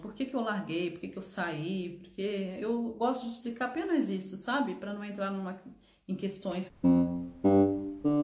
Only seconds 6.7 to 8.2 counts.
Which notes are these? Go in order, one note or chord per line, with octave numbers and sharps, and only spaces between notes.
F2
G2
D3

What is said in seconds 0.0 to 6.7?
por que, que eu larguei, por que, que eu saí, porque eu gosto de explicar apenas isso, sabe? Para não entrar numa, em questões